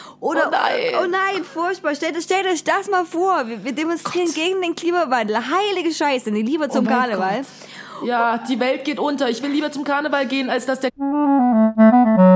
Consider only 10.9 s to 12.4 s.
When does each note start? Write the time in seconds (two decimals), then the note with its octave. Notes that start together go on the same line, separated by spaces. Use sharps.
10.99 C#4
11.12 D4
11.26 C#4
11.39 B3
11.53 A3
11.78 A3
11.92 B3
12.05 A3
12.17 F#3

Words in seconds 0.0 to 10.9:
oder, Oh nein. oh nein, furchtbar, stellt, stellt euch das mal vor, wir, wir demonstrieren gegen den Klimawandel, heilige Scheiße, die Liebe zum Oh Karneval. Gott. Ja, die Welt geht unter. Ich will lieber zum Karneval gehen, als dass der